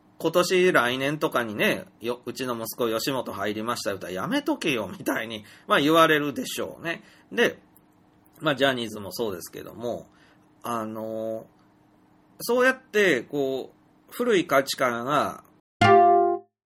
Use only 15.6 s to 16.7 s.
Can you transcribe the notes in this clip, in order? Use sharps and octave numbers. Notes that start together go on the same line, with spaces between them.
F4 G4